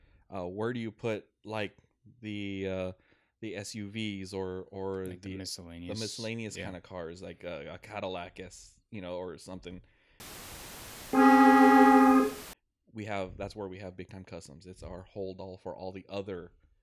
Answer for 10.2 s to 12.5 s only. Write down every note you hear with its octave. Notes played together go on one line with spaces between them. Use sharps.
C4 C#4 G#4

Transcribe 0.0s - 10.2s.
uh, where do you put like the uh, the suvs or or Like the, the miscellaneous. the miscellaneous yeah. kind of cars like a, a Cadillac S, you know, or something.